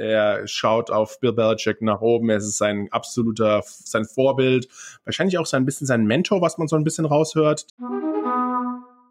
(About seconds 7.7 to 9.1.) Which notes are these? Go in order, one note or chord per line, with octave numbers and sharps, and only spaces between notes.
B3
G4
D#4
G#4
B3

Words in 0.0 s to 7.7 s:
Er schaut auf Bill Belichick nach oben. Es ist sein absoluter, sein Vorbild. Wahrscheinlich auch so ein bisschen sein Mentor, was man so ein bisschen raushört.